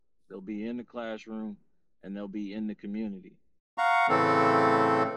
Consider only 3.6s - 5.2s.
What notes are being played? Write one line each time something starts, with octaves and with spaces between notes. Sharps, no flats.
F5 F#5 A#5 C#6
A2 C#3 E3 A3 C4 A4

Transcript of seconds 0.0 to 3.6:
They'll be in the classroom and they'll be in the community.